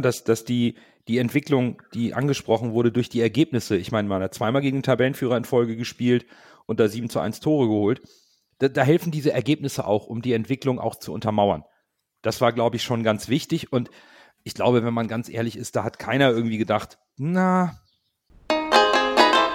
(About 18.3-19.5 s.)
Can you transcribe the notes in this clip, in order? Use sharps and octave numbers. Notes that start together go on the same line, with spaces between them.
D#4
G#4 A4 C5 D#5
C4 G#4
D4 D#4 G#4 B4 A#5
E3 A4 C5